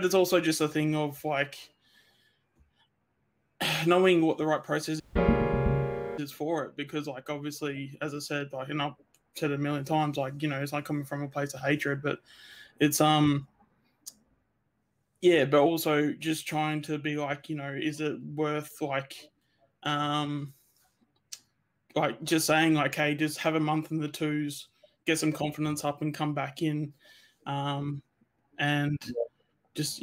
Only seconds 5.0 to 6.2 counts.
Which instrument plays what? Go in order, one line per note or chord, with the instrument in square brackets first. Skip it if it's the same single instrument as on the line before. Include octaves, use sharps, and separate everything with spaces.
[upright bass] F3 [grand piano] G3 A#3 F4 G#4 C#5
[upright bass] D#3
D#3
C3
C#3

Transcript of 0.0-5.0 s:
it's also just a thing of like knowing what the right process